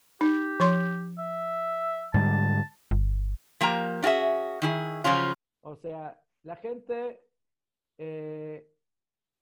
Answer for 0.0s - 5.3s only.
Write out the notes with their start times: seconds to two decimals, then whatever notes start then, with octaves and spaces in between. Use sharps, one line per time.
0.21 D#4 G4
0.60 F3 C#5 C6
1.18 E5
2.14 G#2 D3 G3 A5
2.91 G1
3.61 F3 A#3 G4 A#5
4.03 C#4 F4 F#4 G#4 E5
4.62 D#3 E4 G#4
5.04 C#3 F3 F#3 C#4 F4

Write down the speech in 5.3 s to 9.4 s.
O sea, la gente eh,